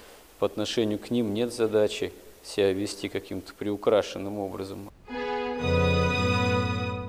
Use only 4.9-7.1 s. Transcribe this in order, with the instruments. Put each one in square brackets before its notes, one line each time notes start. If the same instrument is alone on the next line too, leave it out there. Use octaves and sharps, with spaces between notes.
[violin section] B3 G#4
[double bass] F2 C#3 [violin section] B3 B4 D#6
[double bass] F#2 A2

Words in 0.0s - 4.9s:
по отношению к ним нет задачи себя вести каким-то приукрашенным образом.